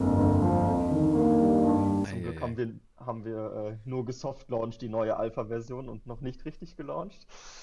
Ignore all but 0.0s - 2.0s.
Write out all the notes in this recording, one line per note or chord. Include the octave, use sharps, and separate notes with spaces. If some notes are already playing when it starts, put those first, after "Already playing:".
Already playing: G1 F2 A#3
G1
F3
F2
D#3
A#3
G3
G2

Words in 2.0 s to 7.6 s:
zum Glück haben wir, haben wir äh, nur gesoft-launched die neue Alpha-Version und noch nicht richtig gelauncht.